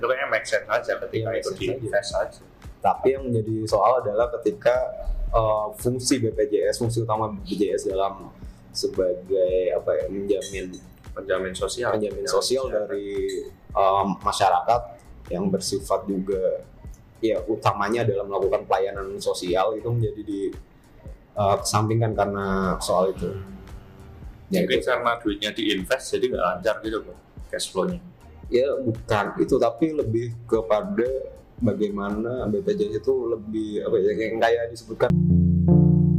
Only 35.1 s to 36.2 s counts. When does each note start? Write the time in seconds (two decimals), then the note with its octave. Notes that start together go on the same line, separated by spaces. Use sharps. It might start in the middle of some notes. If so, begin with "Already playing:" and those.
Already playing: F2 D3 F3
35.30 F2
35.68 D3 F3